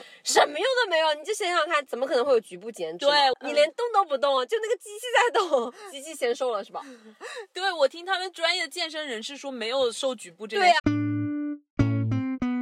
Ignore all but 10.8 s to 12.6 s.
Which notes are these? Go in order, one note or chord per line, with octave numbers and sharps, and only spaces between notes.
A2 D4
A2 C#4
C4
B3